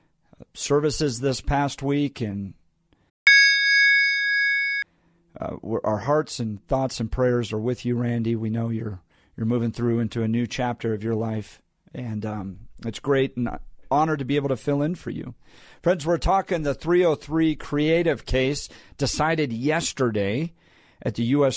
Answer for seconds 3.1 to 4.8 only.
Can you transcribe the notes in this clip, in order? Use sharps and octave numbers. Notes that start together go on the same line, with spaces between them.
G#6 C#7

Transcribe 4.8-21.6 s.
uh, our hearts and thoughts and prayers are with you, Randy. We know you're you're moving through into a new chapter of your life, and um, it's great and honored to be able to fill in for you, friends. We're talking the 303 creative case decided yesterday at the U.S.